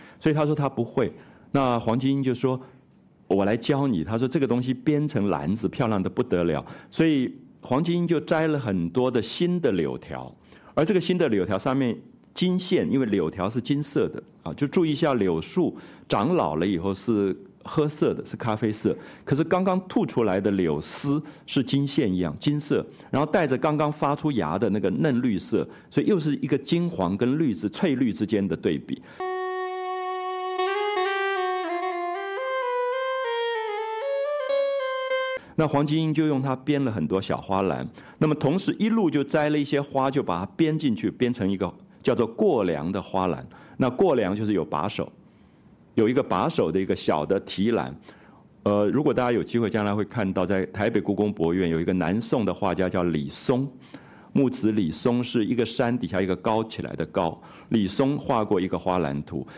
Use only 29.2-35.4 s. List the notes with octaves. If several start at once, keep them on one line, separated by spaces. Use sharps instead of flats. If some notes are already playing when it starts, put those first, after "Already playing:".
Already playing: F#4
F#4
G4
G#4
F#4
G4
F#4
E4
F4
F#4
F4
G4
C5
B4
C5
A#4
A4
G#4
A4
C#5
D5
C5
C#5
C5
C5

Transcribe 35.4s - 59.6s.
那黄金英就用它编了很多小花篮，那么同时一路就摘了一些花，就把它编进去，编成一个叫做过梁的花篮。那过梁就是有把手，有一个把手的一个小的提篮。呃，如果大家有机会，将来会看到，在台北故宫博物院有一个南宋的画家叫李松，木子李松是一个山底下一个高起来的高，李松画过一个花篮图。